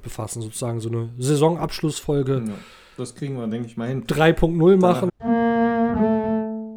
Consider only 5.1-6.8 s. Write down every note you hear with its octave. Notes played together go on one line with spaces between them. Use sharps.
A#3
A3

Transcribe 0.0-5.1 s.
befassen, sozusagen so eine Saisonabschlussfolge. Ja, das kriegen wir, denke ich mal hin. 3.0 Danach machen.